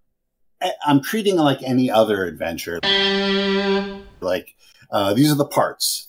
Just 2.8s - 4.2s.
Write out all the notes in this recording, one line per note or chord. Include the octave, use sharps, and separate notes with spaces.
G3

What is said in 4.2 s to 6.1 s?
Like, uh, these are the parts.